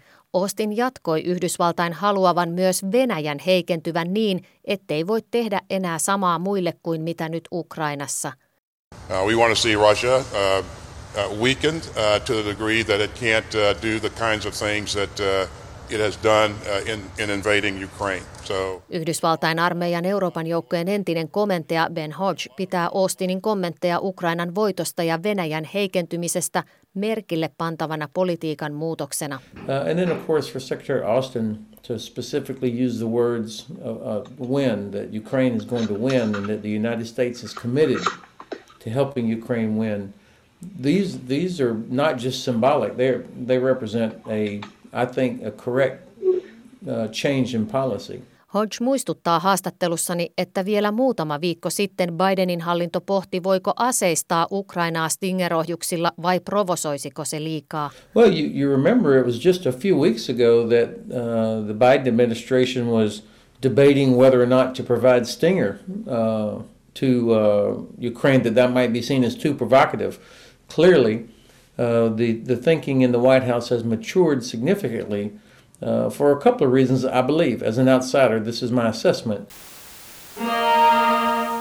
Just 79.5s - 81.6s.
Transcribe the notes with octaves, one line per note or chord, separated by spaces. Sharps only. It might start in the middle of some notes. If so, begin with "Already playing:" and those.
A#3 A#4 D#5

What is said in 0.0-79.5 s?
Austin jatkoi Yhdysvaltain haluavan myös Venäjän heikentyvän niin, ettei voi tehdä enää samaa muille kuin mitä nyt Ukrainassa. Uh, we want to see Russia uh, uh, weakened uh, to the degree that it can't uh, do the kinds of things that uh, it has done uh, in, in invading Ukraine. So, Yhdysvaltain armeijan Euroopan joukkojen entinen komentaja Ben Hodge pitää Austinin kommentteja Ukrainan voitosta ja Venäjän heikentymisestä merkille pantavana politiikan muutoksena. Uh, and then, of course, for Secretary Austin to specifically use the words uh, uh, win, that Ukraine is going to win, and that the United States is committed to helping Ukraine win. These, these are not just symbolic, They're, they represent a, I think, a correct uh, change in policy. Hodge muistuttaa haastattelussani, että vielä muutama viikko sitten Bidenin hallinto pohti, voiko aseistaa Ukrainaa Stinger-ohjuksilla vai provosoisiko se liikaa. Well, you, you remember it was just a few weeks ago that uh, the Biden administration was debating whether or not to provide Stinger uh, to uh, Ukraine, that that might be seen as too provocative. Clearly, uh, the, the thinking in the White House has matured significantly Uh, for a couple of reasons, I believe. As an outsider, this is my assessment.